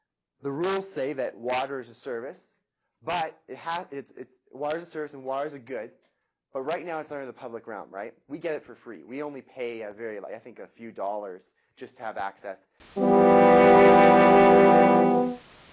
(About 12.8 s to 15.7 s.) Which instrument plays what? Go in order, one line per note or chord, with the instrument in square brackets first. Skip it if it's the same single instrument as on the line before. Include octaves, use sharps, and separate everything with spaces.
[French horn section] E3 F3 G3 B3 G4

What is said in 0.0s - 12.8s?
the rules say that water is a service, but it has it's it's water is a service and water is a good. But right now it's under the public realm, right? We get it for free. We only pay a very like I think a few dollars just to have access,